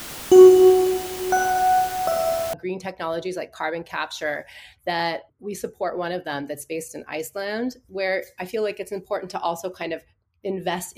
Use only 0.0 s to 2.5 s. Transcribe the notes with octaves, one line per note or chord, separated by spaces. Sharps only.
F#4
F#5
E5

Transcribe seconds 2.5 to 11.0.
green technologies like carbon capture that we support one of them that's based in Iceland, where I feel like it's important to also kind of invest